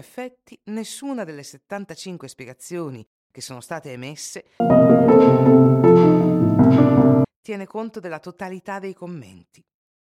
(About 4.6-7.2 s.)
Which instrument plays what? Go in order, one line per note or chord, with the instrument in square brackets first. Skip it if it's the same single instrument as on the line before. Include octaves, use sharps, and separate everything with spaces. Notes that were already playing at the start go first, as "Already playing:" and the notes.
Already playing: [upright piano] F3 A#3 F5
C2 D#5
A#3
C4 A4
C3
C3 A4
C3
F3 A4
D#4
D#4
A2
C2
D4
C2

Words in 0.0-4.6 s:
effetti, nessuna delle 75 spiegazioni che sono state emesse